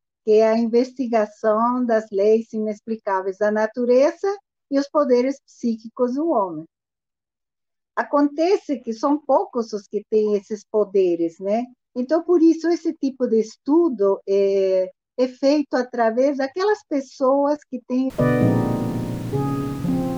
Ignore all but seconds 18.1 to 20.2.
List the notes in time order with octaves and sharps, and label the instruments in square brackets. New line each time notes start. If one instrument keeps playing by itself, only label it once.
[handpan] B2 D3 B3 B4 D5 D#5
A#2 F3 G#3 C4 D#4
C#3 G#4
F3 C4